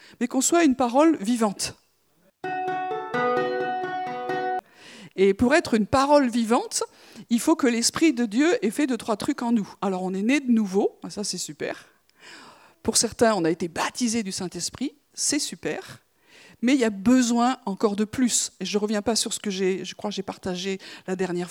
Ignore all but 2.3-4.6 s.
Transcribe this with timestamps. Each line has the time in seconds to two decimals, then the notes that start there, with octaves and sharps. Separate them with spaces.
2.44 F#4
2.68 F#4
2.91 A4
3.14 B3
3.37 F#4
3.60 F#4
3.83 F#4
4.06 B3
4.29 F#4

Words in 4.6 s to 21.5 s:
Et pour être une parole vivante, il faut que l'Esprit de Dieu ait fait deux, trois trucs en nous. Alors on est né de nouveau, ça c'est super. Pour certains, on a été baptisé du Saint-Esprit, c'est super. Mais il y a besoin encore de plus. Et je ne reviens pas sur ce que j'ai, je crois j'ai partagé la dernière